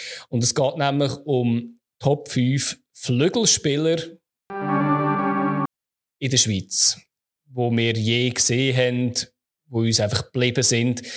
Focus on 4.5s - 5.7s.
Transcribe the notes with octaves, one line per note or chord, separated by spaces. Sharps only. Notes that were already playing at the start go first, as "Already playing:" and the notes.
Already playing: G3
D3
C#4
D3 D4
G3
G3 C#4
D3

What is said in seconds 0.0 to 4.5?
Und es geht nämlich um Top 5 Flügelspieler